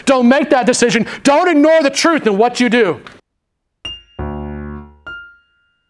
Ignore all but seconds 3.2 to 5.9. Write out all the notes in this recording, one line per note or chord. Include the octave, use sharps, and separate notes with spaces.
F7
D2
F6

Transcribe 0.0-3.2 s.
Don't make that decision. Don't ignore the truth in what you do.